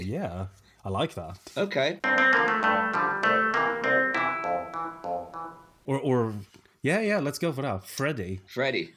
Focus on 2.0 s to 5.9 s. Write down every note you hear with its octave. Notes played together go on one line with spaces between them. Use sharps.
G2 C4
C4
D3 F3 A#3
A3
G2 A3
D3 F3 G3
C2 A3
C3 E3 A#3
C2 C4
C3 E3 E4
F2
E3
F2
E3